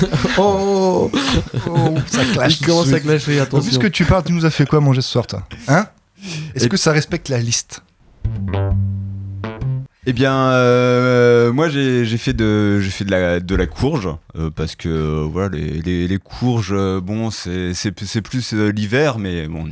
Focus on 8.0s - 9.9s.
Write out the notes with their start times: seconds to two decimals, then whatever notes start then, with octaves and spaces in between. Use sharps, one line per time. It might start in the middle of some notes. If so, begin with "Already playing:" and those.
8.25 A2
8.36 G2
8.48 F2
8.53 G2
8.71 G2
9.44 A2
9.61 C3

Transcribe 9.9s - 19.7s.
Eh bien, euh, moi j'ai fait de j'ai fait de la de la courge euh, parce que euh, voilà les, les, les courges bon c'est plus l'hiver mais bon, on